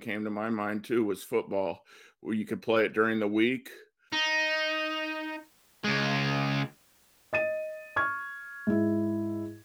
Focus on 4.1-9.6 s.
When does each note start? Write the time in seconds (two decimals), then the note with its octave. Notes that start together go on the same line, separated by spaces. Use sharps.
4.12 D#4
5.84 C#2 G#3
7.33 D#5 A6 D#7
7.96 C#6 F6 G#6
8.67 G#2 E4